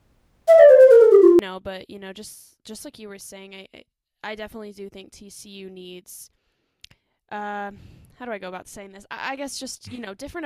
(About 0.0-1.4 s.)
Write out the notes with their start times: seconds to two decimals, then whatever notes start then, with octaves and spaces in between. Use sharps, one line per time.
0.48 E5
0.58 D5
0.69 C5
0.79 C5
0.90 A#4
1.00 A4
1.11 G4
1.22 F4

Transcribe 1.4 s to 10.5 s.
know. But you know, just just like you were saying, I I definitely do think TCU needs uh, how do I go about saying this? I, I guess just you know different